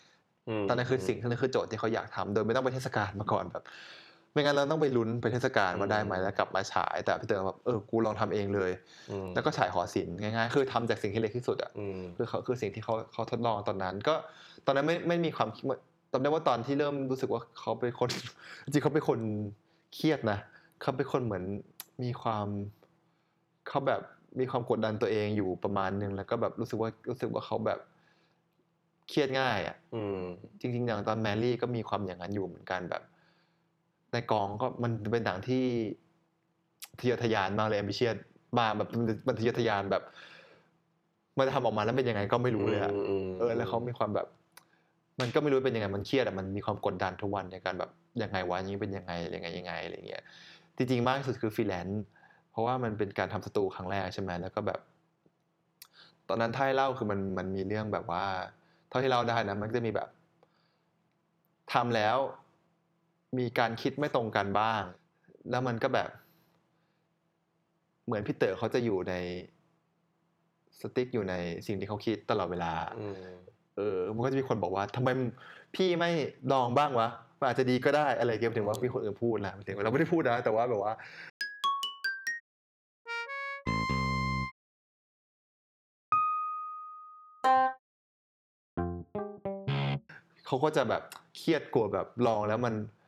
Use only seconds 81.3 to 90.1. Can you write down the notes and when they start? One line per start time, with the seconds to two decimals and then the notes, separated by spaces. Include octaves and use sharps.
81.41 G#6
81.64 C#6
81.83 F#7
82.04 G6
82.27 A#6
83.08 A#4
83.28 C#5
83.67 A1 C6
83.89 C2
86.12 D#6
87.44 C4
88.77 F2 F4 G5
89.15 G#3 G4
89.45 G3
89.68 C#2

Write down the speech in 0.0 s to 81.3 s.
มตอนนั้นคือสิ่งนั้นคือโจทย์ที่เขาอยากทำโดยไม่ต้องไปเทศกาลมาก่อนแบบไม่งั้นเราต้องไปลุ้นไปเทศกาลว่าได้ไหมแล้วกลับมาฉาย แต่พี่เต๋อแบบเออกูลองทำเองเลยอืมแล้วก็ฉายหอศิลป์ง่ายๆ คือทำจากสิ่งที่เล็กที่สุดอะอืมคือเขาคือสิ่งที่เขาเขาทดลองตอนนั้น ก็ตอนนั้นไม่ไม่มีความคิดว่าจำได้ว่าตอนที่เริ่มรู้สึกว่าเขาเป็นคนจริงๆเขาเป็นคนเครียดนะเขาเป็นคนเหมือนมีความเขาแบบมีความกดดันตัวเองอยู่ประมาณหนึ่งแล้วก็แบบรู้สึกว่ารู้สึกว่าเขาแบบเครียดง่ายอะอืมจริง ๆ อย่างตอนแมรี่ก็มีความอย่างนั้นอยู่เหมือนกันแบบในกองก็มันเป็นหนังที่ ทะเยอทะยานมากเลย a อ b ิเชีย มาแบบมันทะเยอทะยานแบบมันจะทำออกมาแล้วเป็นยังไงก็ไม่รู้เลยอะอืมเออ แล้วเขามีความแบบมันก็ไม่รู้เป็นยังไงมันเครียดอะมันมีความกดดันทุกวันในการแบบยังไงวะอย่างนี้เป็นยังไงยังไงยังไงอะไรเงี้ยจริงๆมากที่สุดคือฟรีแลนซ์เพราะว่ามันเป็นการทำสตูครั้งแรกใช่ไหมแล้วก็แบบตอนนั้นถ้าให้เล่าคือมันมันมีเรื่องแบบว่าเท่าที่เล่าได้นะมันก็จะมีแบบทำแล้วมีการคิดไม่ตรงกันบ้างแล้วมันก็แบบเหมือนพี่เต๋อเขาจะอยู่ในสติ๊กอยู่ในสิ่งที่เขาคิดตลอดเวลาอืมเออ มันก็จะมีคนบอกว่าทำไมพี่ไม่ลองบ้างวะ มันอาจจะดีก็ได้อะไรเงี้ยหมายถึงว่ามีคนอื่นพูดนะหมายถึงว่าเราไม่ได้พูดนะแต่ว่าแบบว่า